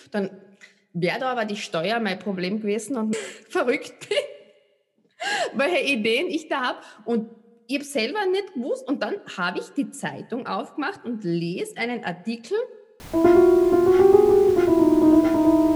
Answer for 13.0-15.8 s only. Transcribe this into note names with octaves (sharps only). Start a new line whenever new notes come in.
E4
F4
F#4
F4
F#4
G4
G#4
G4
F#4
F4
E4
D#4
D#4
E4
E4
D#4
E4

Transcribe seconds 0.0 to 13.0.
Dann wäre da aber die Steuer mein Problem gewesen und verrückt bin, welche Ideen ich da habe. Und ich habe selber nicht gewusst. Und dann habe ich die Zeitung aufgemacht und lese einen Artikel